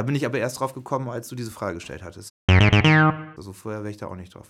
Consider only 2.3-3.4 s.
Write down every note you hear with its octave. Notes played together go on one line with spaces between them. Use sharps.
F#2
G#2
G#2
D#3